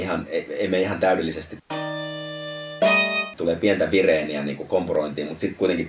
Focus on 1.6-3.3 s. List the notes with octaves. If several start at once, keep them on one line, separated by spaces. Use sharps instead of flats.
D#3 D5
G3 A3 D#5 E5 D#6